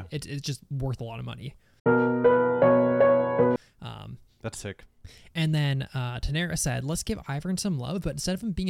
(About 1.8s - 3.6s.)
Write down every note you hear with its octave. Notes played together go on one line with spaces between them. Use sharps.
B2 A#4
B4
B2 C#5
C#5
B2 B4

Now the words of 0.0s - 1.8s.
say it, it's just worth a lot of money.